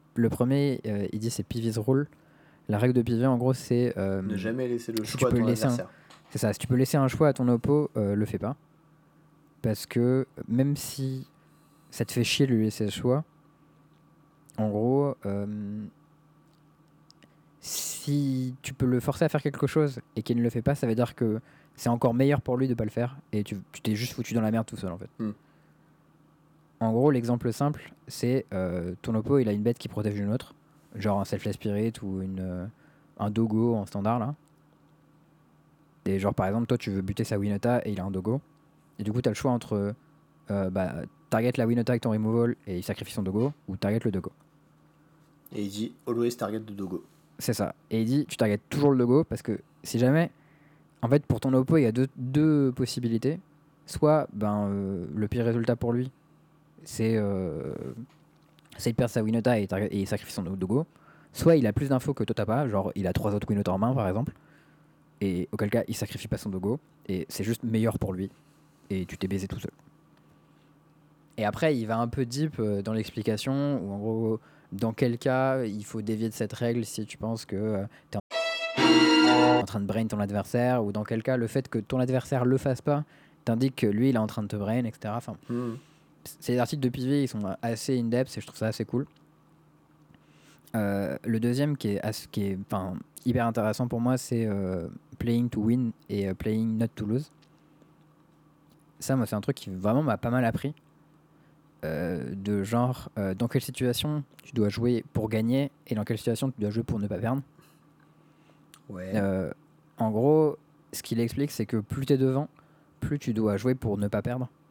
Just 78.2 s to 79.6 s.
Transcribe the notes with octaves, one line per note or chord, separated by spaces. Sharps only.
E5
C3 A#3 D#4 E4 B5 F6
B2 F#5 A5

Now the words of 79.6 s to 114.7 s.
en train de brain ton adversaire, ou dans quel cas le fait que ton adversaire le fasse pas t'indique que lui il est en train de te brain, etc. Enfin, Hmm. ces articles de PV ils sont assez in-depth et je trouve ça assez cool. Euh, le deuxième qui est, qui est hyper intéressant pour moi, c'est euh, Playing to Win et euh, Playing Not to Lose. Ça, moi, c'est un truc qui vraiment m'a pas mal appris. Euh, de genre, euh, dans quelle situation tu dois jouer pour gagner et dans quelle situation tu dois jouer pour ne pas perdre. Ouais. Euh, en gros, ce qu'il explique, c'est que plus tu es devant, plus tu dois jouer pour ne pas perdre.